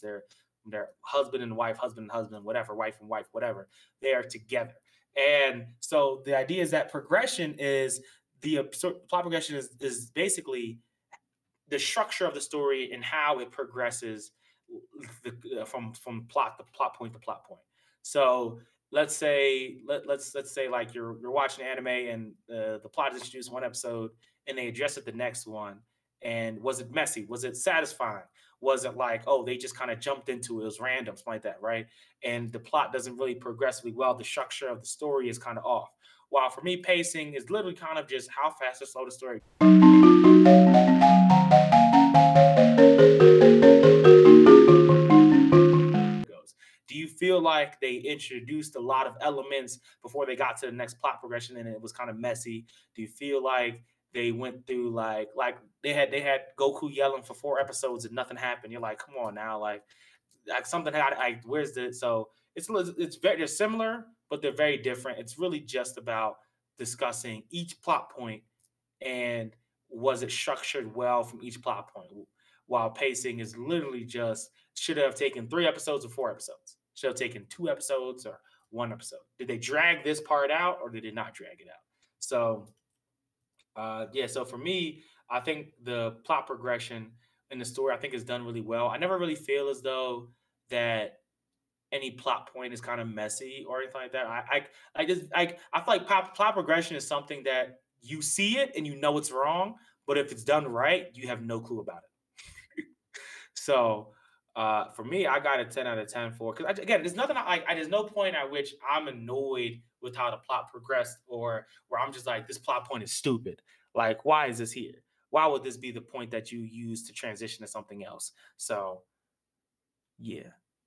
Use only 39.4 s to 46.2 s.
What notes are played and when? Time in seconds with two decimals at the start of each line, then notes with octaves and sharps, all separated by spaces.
39.61 F#3 D#4
39.82 C4 D#4
39.94 D#4
40.03 C4 F4
40.24 F#3 D#4 F#4
40.45 F#3 C#5 F5
40.67 C4
40.74 D#5 F#5
40.87 C4
41.01 F5 G#5
41.08 F#3
41.30 D#3 F#5 A#5
41.51 D#3 D#5 F#5
41.72 A#3 F5 G#5
41.93 C#4 F#5 A#5
42.14 D#3 F5 G#5
42.35 D#3 C#5 F5
42.56 A#3 C5 D#5
42.78 C#4 A#4 C#5
42.98 D#3 G#4 C5
43.20 D#3 F#4 A#4
43.41 A#3 G#4 C5
43.62 C#4 A#4 C#5
43.83 D#3 G#4 C5
44.04 D#3 F#4 A#4
44.25 A#3 D#4 F#4
44.46 C#4 F4 G#4
44.68 D#3 F4
44.89 D#3
45.10 G#3 D#4
45.32 C#4
45.52 D#3 F4
45.74 D#3
45.94 G#3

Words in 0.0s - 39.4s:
They're they're husband and wife, husband and husband, whatever, wife and wife, whatever. They are together. And so the idea is that progression is the plot progression is, is basically the structure of the story and how it progresses the, uh, from from plot to plot point to plot point. So let's say let, let's let's say like you're you're watching anime and uh, the plot is introduced one episode and they address it the next one. And was it messy? Was it satisfying? Was it like, oh, they just kind of jumped into it, it was random, something like that, right? And the plot doesn't really progressively well. The structure of the story is kind of off. While for me, pacing is literally kind of just how fast or slow the story